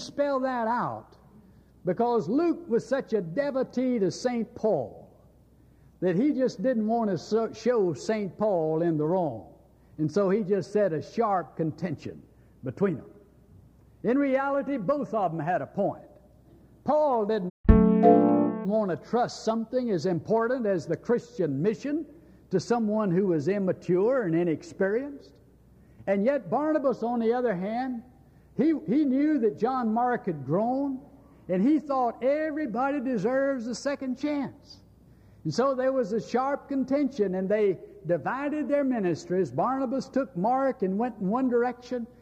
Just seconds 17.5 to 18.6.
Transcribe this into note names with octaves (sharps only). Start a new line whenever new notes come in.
F#3 A3 C#4
A#2 D4 A4 B4 F5